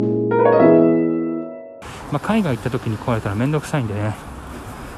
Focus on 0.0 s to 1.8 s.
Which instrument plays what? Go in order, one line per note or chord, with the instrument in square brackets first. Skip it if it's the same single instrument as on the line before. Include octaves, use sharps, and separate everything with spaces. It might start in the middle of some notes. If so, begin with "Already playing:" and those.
Already playing: [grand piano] A#2 G#3 C#4 E4 G#4
[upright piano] A#4
B4
C#5
D#5
[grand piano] E3 B3 E4 G#4 [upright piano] E5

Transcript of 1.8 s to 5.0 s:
まあ、海外行った時に壊れたら面倒くさいんでね